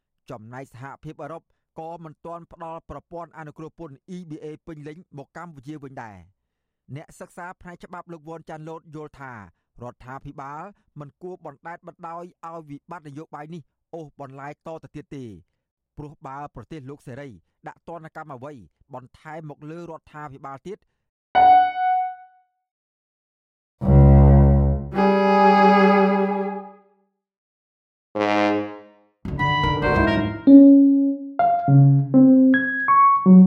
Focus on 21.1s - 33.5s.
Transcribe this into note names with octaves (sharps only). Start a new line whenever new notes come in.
F#5
C#2
G3 G#4
G#2
F#2 D3
D3 D#3 F#5 B5
D#3 A#4
G#1 F#4 A#4 C5 D5
F2 G#2 F3 D#4 E4
F#3 A#4
C#4
F5
C#3
C4
G#6
C#6
F#3